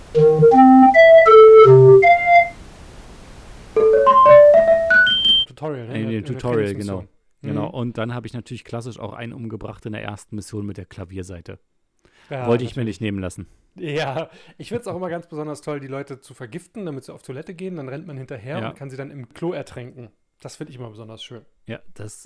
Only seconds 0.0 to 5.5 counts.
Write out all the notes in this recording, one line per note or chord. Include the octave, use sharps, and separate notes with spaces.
D#3
C4
E5
A4
C3
F5
A4
C#5
C6
D5
E5
E5
F#6
G7
G7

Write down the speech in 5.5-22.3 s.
Tutorial. Ne? In, der, dem Tutorial, genau. Genau. Mhm. Und dann habe ich natürlich klassisch auch einen umgebracht in der ersten Mission mit der Klavierseite. Ja, Wollte ich mir nicht nehmen lassen. Ja, ich finde es auch immer ganz besonders toll, die Leute zu vergiften, damit sie auf Toilette gehen. Dann rennt man hinterher Ja. und kann sie dann im Klo ertränken. Das finde ich immer besonders schön. Ja, das